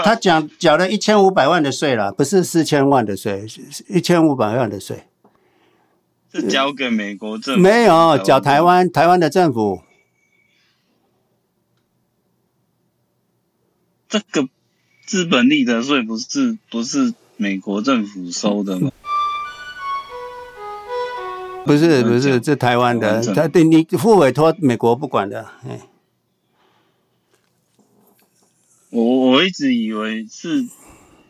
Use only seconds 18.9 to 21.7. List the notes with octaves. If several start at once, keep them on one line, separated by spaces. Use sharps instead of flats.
D6
F#6
C#6
B4
G#4
B4
F#4